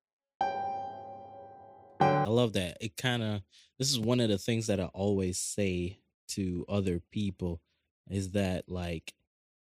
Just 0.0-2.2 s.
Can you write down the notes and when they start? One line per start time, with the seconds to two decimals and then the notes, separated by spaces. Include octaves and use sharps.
0.41 G5
2.00 D3 F#3 G5